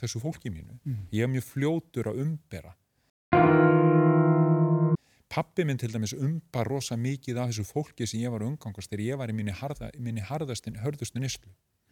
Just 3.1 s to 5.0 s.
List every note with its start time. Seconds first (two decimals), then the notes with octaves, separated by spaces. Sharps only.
3.33 D#3 E3 F4